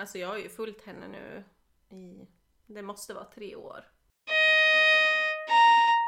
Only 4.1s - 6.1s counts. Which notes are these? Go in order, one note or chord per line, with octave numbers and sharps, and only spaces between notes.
D#5
A#5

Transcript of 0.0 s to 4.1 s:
Alltså jag har ju följt henne nu i, det måste vara tre år.